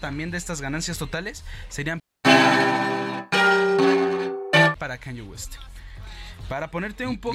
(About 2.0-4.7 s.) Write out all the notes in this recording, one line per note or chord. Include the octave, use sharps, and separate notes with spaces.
B2 G3 E4
F#3 G4 A#4
F2
D#3 D5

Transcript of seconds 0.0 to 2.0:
también de estas ganancias totales serían